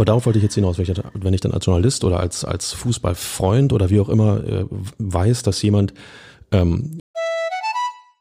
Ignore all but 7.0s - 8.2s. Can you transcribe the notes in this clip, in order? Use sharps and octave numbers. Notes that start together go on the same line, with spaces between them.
E5
F#5
A5
B5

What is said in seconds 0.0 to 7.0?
darauf wollte ich jetzt hinaus, wenn ich, wenn ich dann als Journalist oder als, als Fußballfreund oder wie auch immer äh, weiß, dass jemand ähm,